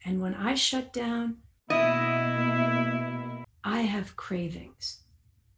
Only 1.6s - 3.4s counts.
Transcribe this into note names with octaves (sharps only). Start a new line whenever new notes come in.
B2 A#3 E4 D#5 E5